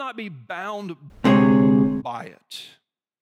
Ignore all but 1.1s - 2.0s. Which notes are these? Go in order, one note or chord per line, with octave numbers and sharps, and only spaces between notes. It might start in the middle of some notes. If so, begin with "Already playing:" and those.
D2 C3 G#3 D#4 G#4 C#5